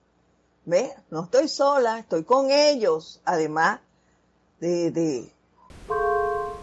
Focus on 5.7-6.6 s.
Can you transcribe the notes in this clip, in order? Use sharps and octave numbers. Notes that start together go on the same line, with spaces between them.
G#4 A4 F5 C6 C#6 G6